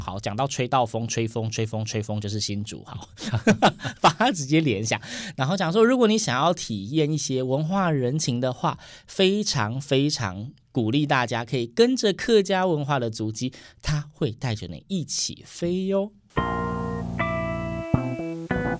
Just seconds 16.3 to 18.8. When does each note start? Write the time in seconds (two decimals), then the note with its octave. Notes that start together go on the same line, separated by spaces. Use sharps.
16.37 A#1 F#2 C3 A#4 C6
17.19 E4 E5 D6
17.93 B2 C4
18.19 E3
18.51 G#1 F#3 B3 B4
18.64 A1 C3 F3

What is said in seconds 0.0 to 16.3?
好，讲到吹到风，吹风，吹风，吹风，就是新竹。好，把它直接联想。然后讲说，如果你想要体验一些文化人情的话，非常非常鼓励大家可以跟着客家文化的足迹，他会带着你一起飞哟。